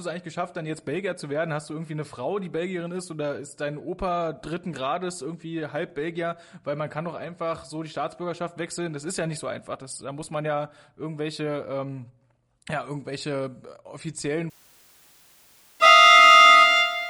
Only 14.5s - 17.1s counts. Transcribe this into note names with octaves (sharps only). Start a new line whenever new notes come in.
E5 F5 D#6